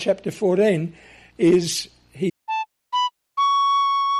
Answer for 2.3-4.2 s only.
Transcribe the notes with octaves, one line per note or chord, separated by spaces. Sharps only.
A5
B5
C#6